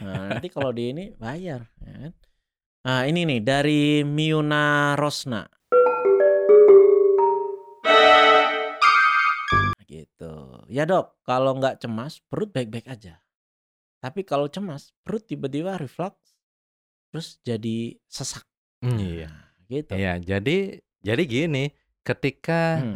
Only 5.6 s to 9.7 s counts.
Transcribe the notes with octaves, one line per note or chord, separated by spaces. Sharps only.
B4
A5
G4
D5
G#4
G4
A#5
D4 A4 D#5 E5 F#5 G5
D6 D#6 F6 G6 C7 C#7
G1 D6 G#6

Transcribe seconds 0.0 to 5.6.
Nah, nanti kalau di ini bayar, ya kan? Nah, ini nih dari Miuna Rosna